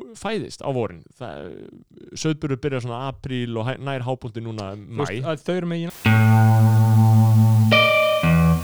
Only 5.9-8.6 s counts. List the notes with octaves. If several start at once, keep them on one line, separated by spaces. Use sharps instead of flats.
A2
D5 D#5
E2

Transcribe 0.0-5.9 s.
fæðist á vorin. Söðburður byrjar svona apríl og nær hábúndi núna um mæ að þau eru með í